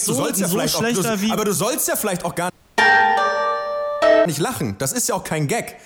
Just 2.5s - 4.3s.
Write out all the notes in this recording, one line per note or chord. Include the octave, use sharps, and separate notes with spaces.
A#4 G5 A5
D5
D#4 A4 E5